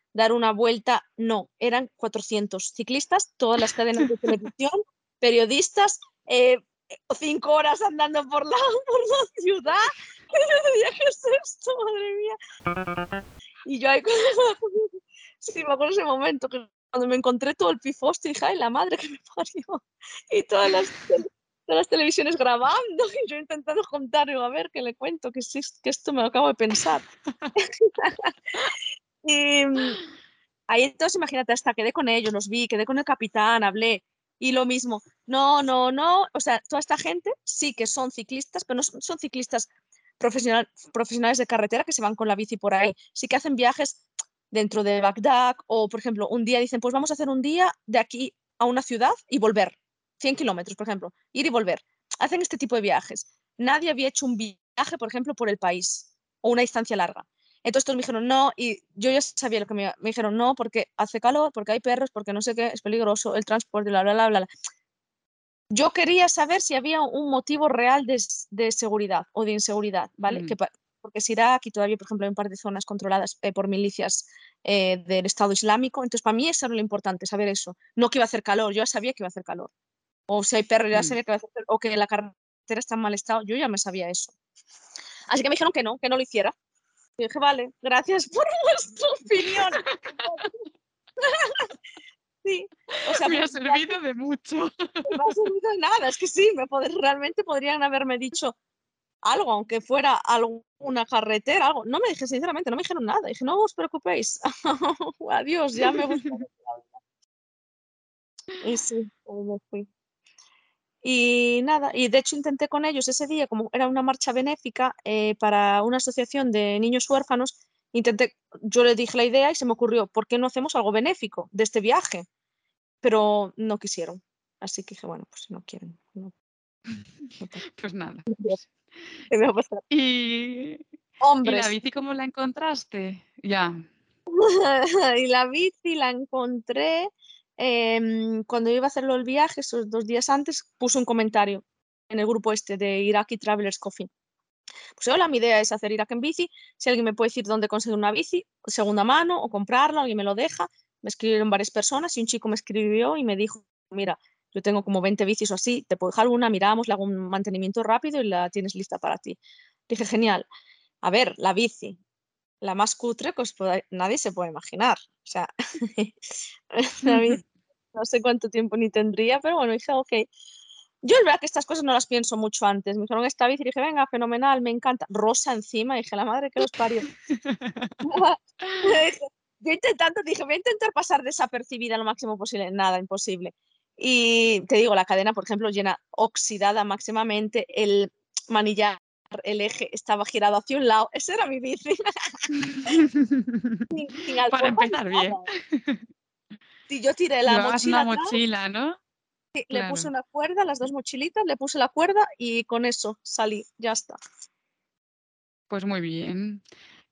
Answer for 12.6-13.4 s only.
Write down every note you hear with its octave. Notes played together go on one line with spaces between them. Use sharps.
F3
F#3
F3
F3
G3